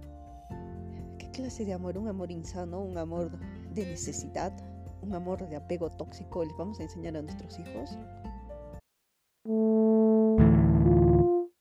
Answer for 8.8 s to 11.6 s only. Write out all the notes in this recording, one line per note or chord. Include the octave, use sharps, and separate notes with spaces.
A3
D2 A2 E3
F4